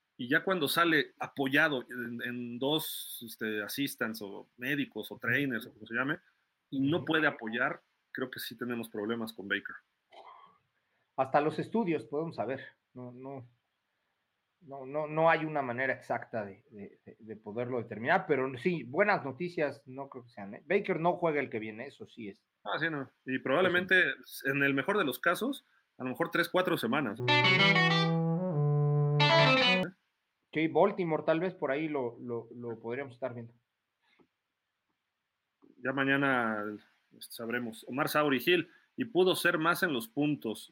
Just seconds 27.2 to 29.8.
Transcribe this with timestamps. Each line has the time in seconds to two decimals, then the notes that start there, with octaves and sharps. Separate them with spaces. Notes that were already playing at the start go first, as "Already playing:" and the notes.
Already playing: B2
27.28 D4
27.44 C3 F#3
27.59 E3 G3
27.75 F#4
27.90 G4
28.37 F#3
28.53 D3
29.20 D4
29.29 D3 E4
29.39 D4
29.46 C4
29.57 C4
29.61 F#3 B3